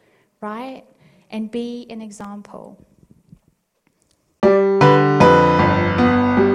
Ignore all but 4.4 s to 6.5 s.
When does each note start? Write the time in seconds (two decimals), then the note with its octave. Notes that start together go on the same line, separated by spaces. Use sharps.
4.43 G3 D5
4.81 D3 B4
5.20 F2 B4
5.59 G1
5.98 B3
6.37 G3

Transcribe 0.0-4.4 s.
right? And be an example.